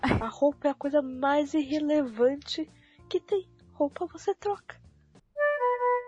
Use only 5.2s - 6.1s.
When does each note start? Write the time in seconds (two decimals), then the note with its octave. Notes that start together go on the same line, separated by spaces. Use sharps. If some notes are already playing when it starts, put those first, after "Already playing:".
5.36 D5
5.57 B4
5.77 B4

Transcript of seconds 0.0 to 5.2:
A roupa é a coisa mais irrelevante que tem. Roupa você troca